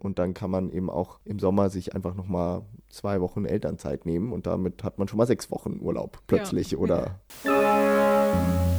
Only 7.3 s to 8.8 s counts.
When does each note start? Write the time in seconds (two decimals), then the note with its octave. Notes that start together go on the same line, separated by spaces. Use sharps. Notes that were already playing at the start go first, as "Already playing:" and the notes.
7.46 G#3 C#4 D#6 E6 A6
7.95 E6
8.33 F2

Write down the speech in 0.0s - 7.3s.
Und dann kann man eben auch im Sommer sich einfach nochmal zwei Wochen Elternzeit nehmen und damit hat man schon mal sechs Wochen Urlaub plötzlich ja, oder ja.